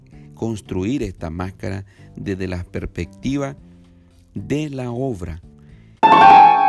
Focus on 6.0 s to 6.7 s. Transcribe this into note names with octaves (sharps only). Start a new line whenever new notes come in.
A5
C#6
G5
G#5